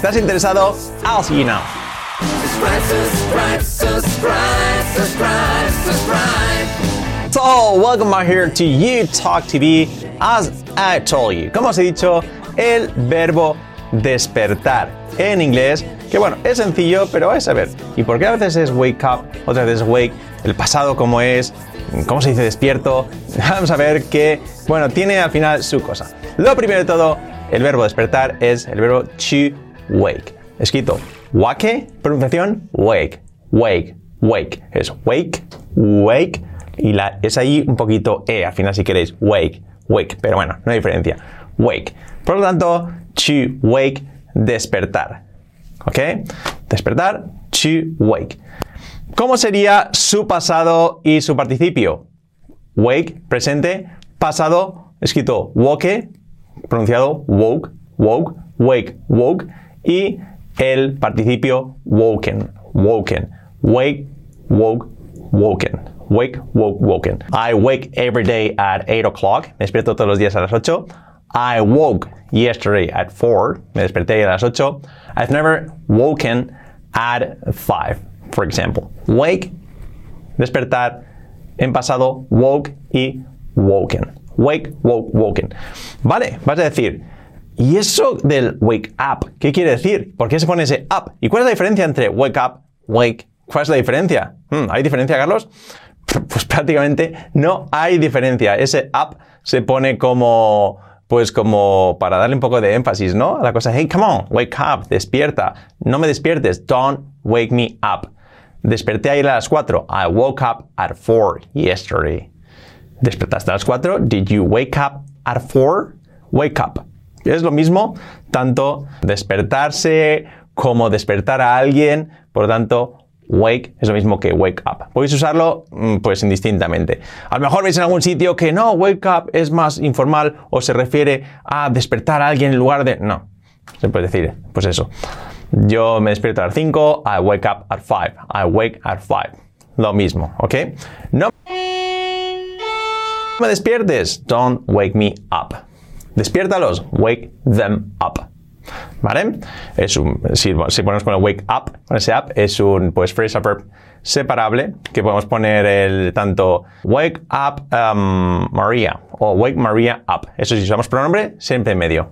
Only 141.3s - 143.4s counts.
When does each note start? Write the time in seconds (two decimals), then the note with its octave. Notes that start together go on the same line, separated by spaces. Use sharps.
141.48 F#4
142.61 A4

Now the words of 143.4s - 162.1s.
me despiertes, don't wake me up. Despiértalos, wake them up. ¿Vale? Es un, si, si ponemos con el wake up, con ese up, es un pues phrasal verb separable que podemos poner el tanto wake up um, Maria o wake Maria up. Eso si usamos pronombre, siempre en medio.